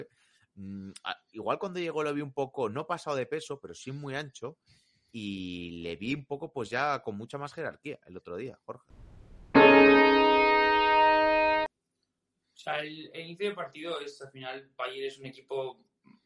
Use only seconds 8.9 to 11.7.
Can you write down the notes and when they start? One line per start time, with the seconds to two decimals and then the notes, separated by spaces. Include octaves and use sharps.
9.55 C#4 D#4 G#4 A4 B4 C6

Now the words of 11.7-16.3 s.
O sea, el, el inicio del partido es al final, Bayer es un equipo